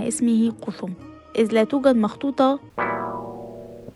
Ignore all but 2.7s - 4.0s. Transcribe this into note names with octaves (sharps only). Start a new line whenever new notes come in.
A#2 E3 F#3 G3 B3 E4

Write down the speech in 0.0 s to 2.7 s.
اسمه قثم إذ لا توجد مخطوطة